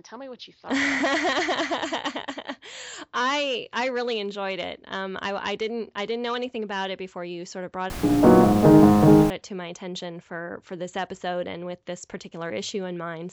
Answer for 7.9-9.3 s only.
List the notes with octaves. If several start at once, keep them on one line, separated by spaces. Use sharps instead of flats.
A#1
A#2 F#3 B3 D#4
G#2
D#3 G#3
G#2
D#3 G#3